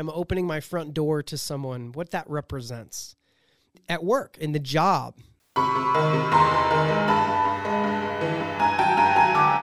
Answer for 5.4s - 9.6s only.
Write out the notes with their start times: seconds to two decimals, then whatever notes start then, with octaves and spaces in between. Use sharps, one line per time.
5.56 C3 B5 C#6
5.75 C3
5.94 D#3
6.13 C3
6.32 E2 A#5 C6
6.51 E2
6.71 D#3
6.88 G#3
7.08 G2 A5 B5
7.27 G2
7.45 G2
7.65 G#3
7.84 G2
8.02 G2
8.21 E3
8.40 G2
8.59 G2 G#5 A#5
8.79 F#3 G5 A5
8.97 G2 G#5 A#5
9.16 F#3 G#5 A#5
9.34 D3 D6 E6